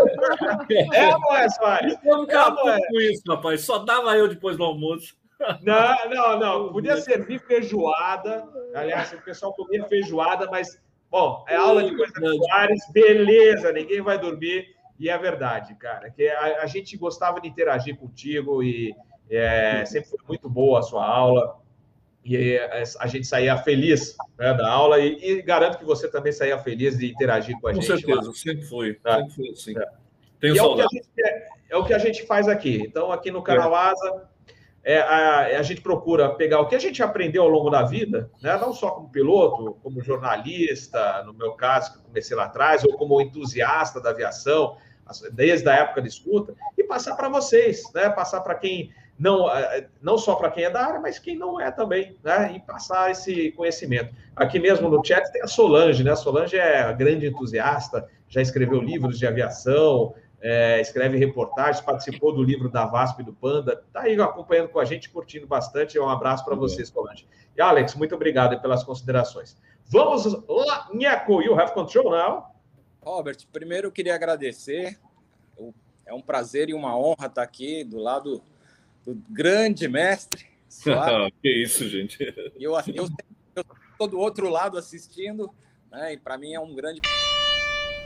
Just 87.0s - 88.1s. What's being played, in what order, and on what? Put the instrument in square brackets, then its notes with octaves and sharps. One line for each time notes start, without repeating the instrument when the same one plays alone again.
[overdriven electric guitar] D5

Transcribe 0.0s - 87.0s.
é, não é, Soares? Eu não é, com isso, rapaz. Só dava eu depois do almoço. Não, não, não. Podia servir feijoada. Aliás, o pessoal comia feijoada, mas, bom, é aula de coisa de Soares, beleza, ninguém vai dormir. E é verdade, cara, que a, a gente gostava de interagir contigo e é, sempre foi muito boa a sua aula e a gente saía feliz né, da aula e, e, garanto que você também saía feliz de interagir com a com gente. Com certeza, lá. sempre foi. Tá? Sempre foi assim. É. Tenho e é o, gente, é, o, que a gente faz aqui. Então, aqui no canal é. Asa, é, a, a, gente procura pegar o que a gente aprendeu ao longo da vida, né, não só como piloto, como jornalista, no meu caso, que comecei lá atrás, ou como entusiasta da aviação, desde a época de escuta, e passar para vocês, né, passar para quem não, é, não só para quem é da área, mas quem não é também, né? E passar esse conhecimento. Aqui mesmo no chat tem a Solange, né? A Solange é grande entusiasta, já escreveu livros de aviação, é, escreve reportagens, participou do livro da VASP e do Panda, está aí acompanhando com a gente, curtindo bastante. Um abraço para vocês, Solange. E Alex, muito obrigado pelas considerações. Vamos lá, Nheco, you have control now? Robert, primeiro eu queria agradecer. É um prazer e uma honra estar aqui do lado do grande mestre. que isso, gente. Eu, eu, eu estou do outro lado assistindo, né? E para mim é um grande